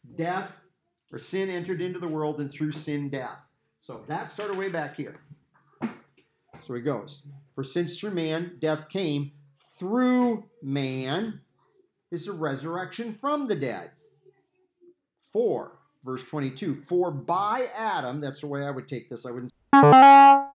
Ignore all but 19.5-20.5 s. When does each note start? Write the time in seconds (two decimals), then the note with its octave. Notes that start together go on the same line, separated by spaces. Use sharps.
19.73 C#4
19.83 D3
19.92 C4
20.02 C#4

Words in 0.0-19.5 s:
death or sin entered into the world, and through sin, death. So that started way back here. So he goes. For since through man death came, through man is a resurrection from the dead. For, verse 22, for by Adam, that's the way I would take this, I wouldn't